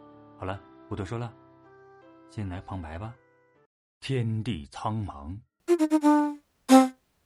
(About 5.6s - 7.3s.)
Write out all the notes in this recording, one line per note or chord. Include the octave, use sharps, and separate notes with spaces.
F4
D#4
D#4
D4
C4